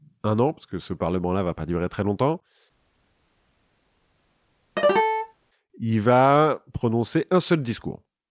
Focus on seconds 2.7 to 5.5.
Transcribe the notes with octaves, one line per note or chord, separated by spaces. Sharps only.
D#5
D5
G4
A4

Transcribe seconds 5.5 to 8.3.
Il va prononcer un seul discours,